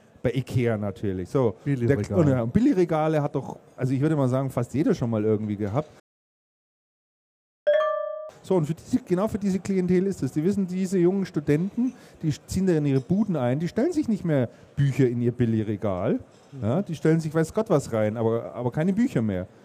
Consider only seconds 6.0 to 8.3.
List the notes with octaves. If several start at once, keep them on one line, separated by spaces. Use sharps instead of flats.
D5
D#5
D6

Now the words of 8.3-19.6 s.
So, und für diese, genau für diese Klientel ist es. Die wissen, diese jungen Studenten, die ziehen da in ihre Buden ein, die stellen sich nicht mehr Bücher in ihr Billigregal. Ja, die stellen sich weiß Gott was rein, aber, aber keine Bücher mehr.